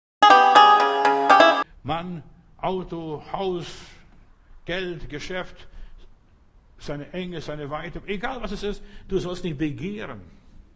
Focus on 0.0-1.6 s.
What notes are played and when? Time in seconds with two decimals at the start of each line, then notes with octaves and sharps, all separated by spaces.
0.22 G#4
0.30 B3 G4
0.55 G3 G#4
0.80 C#3
1.05 C#3
1.29 C#3 G4
1.40 E4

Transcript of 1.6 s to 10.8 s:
Mann, Auto, Haus, Geld, Geschäft seine Enge, seine Weite, egal was es ist, du sollst nicht begehren.